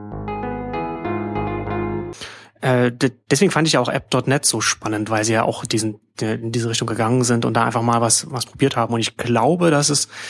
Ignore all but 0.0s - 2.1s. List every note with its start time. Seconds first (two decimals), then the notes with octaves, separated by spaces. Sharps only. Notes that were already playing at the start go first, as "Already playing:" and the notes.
Already playing: G#2
0.12 G#1
0.28 G#4
0.43 B3
0.73 E3 G#4
1.05 G#2 F4
1.35 G#1 G#4
1.47 F4
1.67 G#2 F4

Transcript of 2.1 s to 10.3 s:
Äh, deswegen fand ich auch App.net so spannend, weil sie ja auch diesen, in diese Richtung gegangen sind und da einfach mal was, was probiert haben. Und ich glaube, dass es,